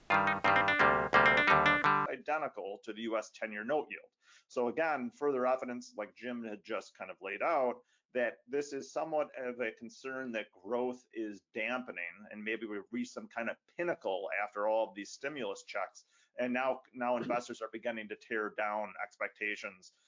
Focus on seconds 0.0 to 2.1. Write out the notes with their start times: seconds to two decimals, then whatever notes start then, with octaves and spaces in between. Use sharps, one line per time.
0.10 G2 D#3 G3 F4
0.27 D#4
0.44 G2 D#3 G3 C4
0.56 C4
0.68 D4
0.79 D2 C3 G3 A#3
1.13 D2 C3 G3 A#3
1.26 C4
1.37 D4
1.47 D#2 D3 G3 D#4
1.66 D4
1.84 D3 G3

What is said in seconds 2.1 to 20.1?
identical to the US 10 year note yield. So, again, further evidence, like Jim had just kind of laid out, that this is somewhat of a concern that growth is dampening and maybe we've reached some kind of pinnacle after all of these stimulus checks and now now investors are beginning to tear down expectations